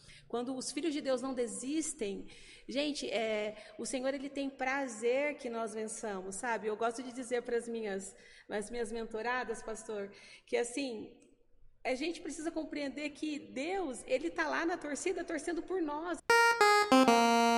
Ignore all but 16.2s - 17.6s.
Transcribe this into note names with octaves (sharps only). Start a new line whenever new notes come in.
A#4
G#4
C4
A#3